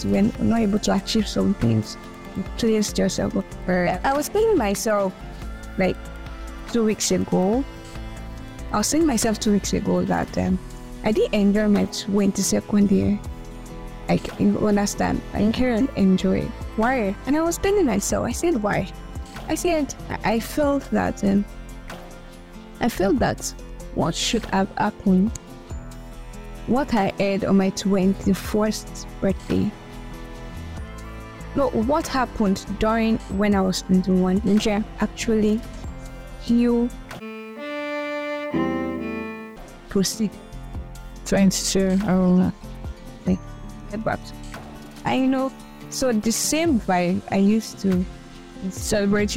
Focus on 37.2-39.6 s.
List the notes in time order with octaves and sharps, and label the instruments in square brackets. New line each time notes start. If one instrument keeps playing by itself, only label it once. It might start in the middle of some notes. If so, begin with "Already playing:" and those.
Already playing: [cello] A3
D4
[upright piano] E2 E3 G3 E4 [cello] C4
[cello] A3